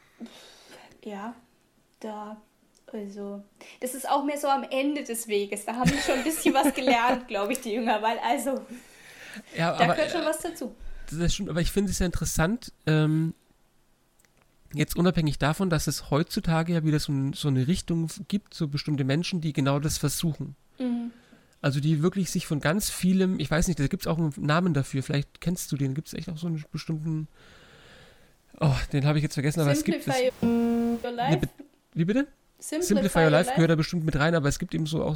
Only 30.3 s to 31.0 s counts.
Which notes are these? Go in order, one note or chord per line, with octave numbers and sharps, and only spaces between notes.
A#3